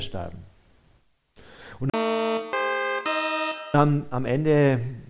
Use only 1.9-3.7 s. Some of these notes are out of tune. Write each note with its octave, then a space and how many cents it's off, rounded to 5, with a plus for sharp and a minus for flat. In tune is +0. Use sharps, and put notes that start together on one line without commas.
A3 +35 D#4 +0
G#4 -45 C5 +0
D#4 +25 D#5 -10 E6 +20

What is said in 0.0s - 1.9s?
sterben. Und